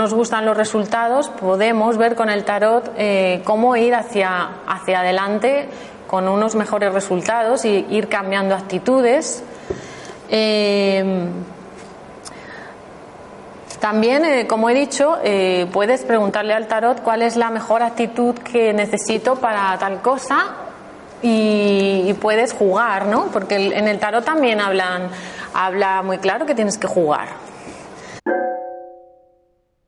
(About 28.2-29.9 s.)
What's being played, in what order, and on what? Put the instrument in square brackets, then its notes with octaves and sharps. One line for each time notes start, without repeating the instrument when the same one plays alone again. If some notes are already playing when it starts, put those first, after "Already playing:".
[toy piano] D#4 F4 C5 C#5 F#5